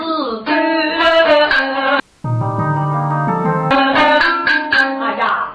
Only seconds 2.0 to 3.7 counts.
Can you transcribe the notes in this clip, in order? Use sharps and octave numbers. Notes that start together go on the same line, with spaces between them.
A#2 D#4
A2 G3
D3 D#4
G3
A#3
D#4
F3 A4
D#3 C4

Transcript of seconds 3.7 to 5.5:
呀，